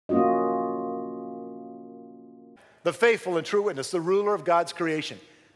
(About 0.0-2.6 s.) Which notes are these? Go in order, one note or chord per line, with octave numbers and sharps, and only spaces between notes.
A#3 C#4 F4 F#4 D#5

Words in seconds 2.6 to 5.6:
the faithful and true witness, the ruler of God's creation.